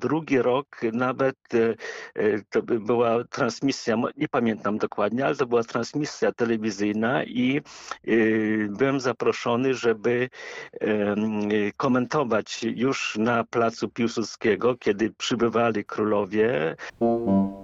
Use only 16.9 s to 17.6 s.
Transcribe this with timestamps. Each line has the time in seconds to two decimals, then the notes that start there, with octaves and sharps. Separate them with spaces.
17.01 A#2
17.26 G2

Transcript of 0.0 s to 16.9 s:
drugi rok, nawet to była transmisja, nie pamiętam dokładnie, ale to była transmisja telewizyjna i byłem zaproszony, żeby komentować już na placu Piłsudskiego, kiedy przybywali królowie,